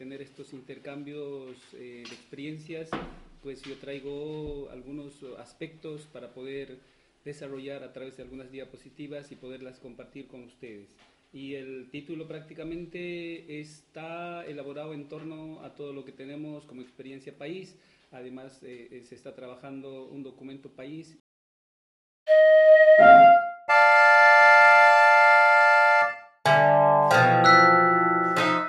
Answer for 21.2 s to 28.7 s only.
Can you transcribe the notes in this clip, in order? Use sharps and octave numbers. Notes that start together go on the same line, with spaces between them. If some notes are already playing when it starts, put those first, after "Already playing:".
D#5
F5
D5 F5 A5
D3 G3 E5 G#5
B2 E3 F3 G5
E6 F#6 B6
F3 D#4 E5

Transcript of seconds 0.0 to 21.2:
tener estos intercambios de experiencias. Pues yo traigo algunos aspectos para poder desarrollar a través de algunas diapositivas y poderlas compartir con ustedes y el título prácticamente está elaborado en torno a todo lo que tenemos como experiencia país. Además, eh, eh, se está trabajando un documento país